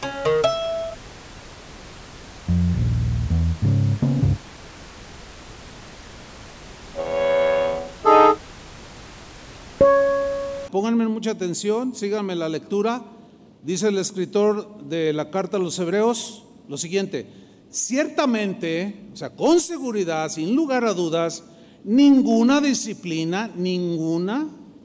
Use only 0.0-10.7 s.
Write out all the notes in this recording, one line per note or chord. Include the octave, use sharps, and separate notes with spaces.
C#4
D#3
E5
F2
D#1 A#1
E2
G#2 C#3
C#3 A#3 B3 C#4
C#2 G2 C#3
E2 B3 C#5
D3 D#4 G#4 A4
C#5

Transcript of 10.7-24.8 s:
Pónganme mucha atención, síganme la lectura. Dice el escritor de la carta a los Hebreos lo siguiente, ciertamente, o sea, con seguridad, sin lugar a dudas, ninguna disciplina, ninguna